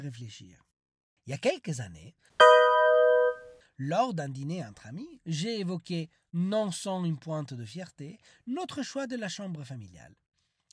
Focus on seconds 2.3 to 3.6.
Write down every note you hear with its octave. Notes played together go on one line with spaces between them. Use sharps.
B4 D#5 G6